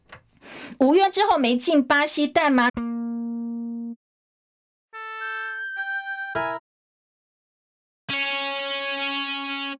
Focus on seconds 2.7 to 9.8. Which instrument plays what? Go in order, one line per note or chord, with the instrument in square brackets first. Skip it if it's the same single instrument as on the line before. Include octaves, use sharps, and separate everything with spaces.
[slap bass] A#3
[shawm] A4
[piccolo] G6
[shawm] G5
[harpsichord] E4 A#4 [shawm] G#5
[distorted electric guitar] C#4 C#5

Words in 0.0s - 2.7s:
五月之后没进巴西蛋吗？